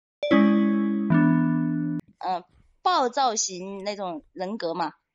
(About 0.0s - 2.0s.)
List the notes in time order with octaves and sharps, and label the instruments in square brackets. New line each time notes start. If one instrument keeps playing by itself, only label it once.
[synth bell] D5
G#3 C#4 E4 C#5
E3 B3 D4